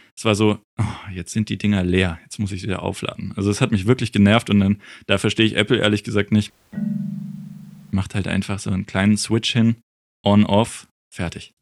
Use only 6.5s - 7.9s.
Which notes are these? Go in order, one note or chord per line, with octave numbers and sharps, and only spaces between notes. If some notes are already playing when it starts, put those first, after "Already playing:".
D3 E3 G3 A3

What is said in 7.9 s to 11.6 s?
macht halt einfach so einen kleinen Switch hin, on, off, fertig.